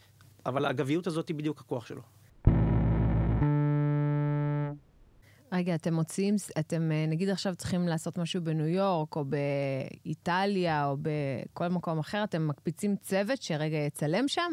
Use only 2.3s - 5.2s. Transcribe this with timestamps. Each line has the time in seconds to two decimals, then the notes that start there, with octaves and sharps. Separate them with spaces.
2.47 A#1 A2 C3 E3
3.41 D3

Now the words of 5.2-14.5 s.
רגע, אתם מוציאים, אתם אה, נגיד עכשיו צריכים לעשות משהו בניו יורק, או באיטליה, או בכל מקום אחר, אתם מקפיצים צוות שרגע יצלם שם?